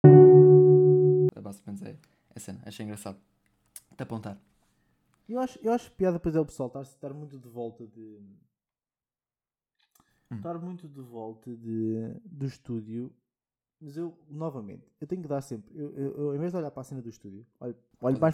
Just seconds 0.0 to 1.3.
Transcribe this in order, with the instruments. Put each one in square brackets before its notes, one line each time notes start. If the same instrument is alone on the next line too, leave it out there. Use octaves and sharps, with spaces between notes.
[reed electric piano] D3 F#4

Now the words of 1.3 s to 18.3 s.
A base, menos é, é cena, achei engraçado. Te apontar. Eu acho, eu acho piada depois é o pessoal estar, estar muito de volta de. Hum. Estar muito de volta de, do estúdio. Mas eu, novamente, eu tenho que dar sempre. Eu, eu, eu, em vez de olhar para a cena do estúdio, olho, olho mais